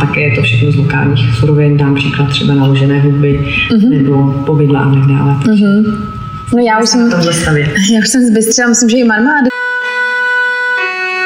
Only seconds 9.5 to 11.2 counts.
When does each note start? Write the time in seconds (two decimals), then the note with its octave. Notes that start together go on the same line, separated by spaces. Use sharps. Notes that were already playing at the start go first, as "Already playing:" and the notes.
Already playing: B4
9.83 B4
10.78 F#4